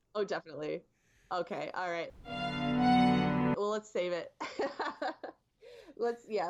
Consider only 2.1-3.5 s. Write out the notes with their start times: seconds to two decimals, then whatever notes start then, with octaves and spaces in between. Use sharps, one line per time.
2.28 F2 D3 F#3 B3 F5
2.80 F#5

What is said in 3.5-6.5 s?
Well, let's save it. let's yeah.